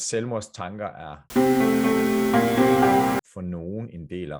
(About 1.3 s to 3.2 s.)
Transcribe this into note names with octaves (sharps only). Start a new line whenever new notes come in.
C3 C4
A3
A3
A#2 A#3
C3 C4
G3 G4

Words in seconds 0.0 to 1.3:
selvmordstanker er